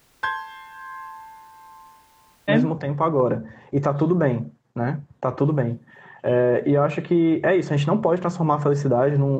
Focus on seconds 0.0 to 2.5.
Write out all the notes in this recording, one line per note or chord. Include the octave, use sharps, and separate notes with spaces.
A5 C6 G6 G#6